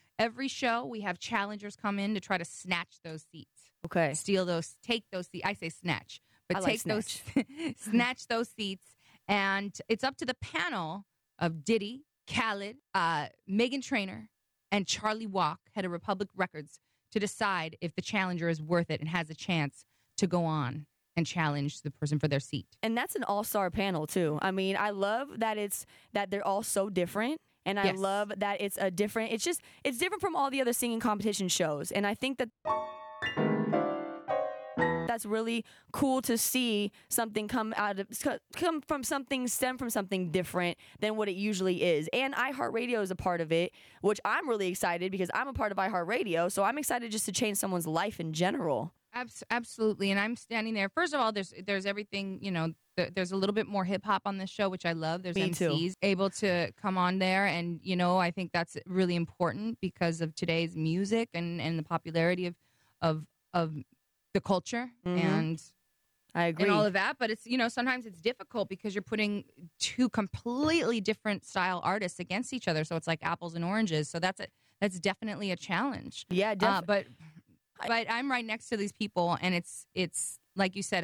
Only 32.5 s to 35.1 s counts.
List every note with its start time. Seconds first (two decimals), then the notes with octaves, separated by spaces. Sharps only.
32.65 D#5 A5 C#6
33.22 A6 B6 F7
33.36 C3 D#3 E3 G#3 A3 B3
33.73 D4 E4 F#4 C5 D5 F5
34.28 C5 C#5 D#5 F#5 G5
34.77 E2 E3 A5 A#6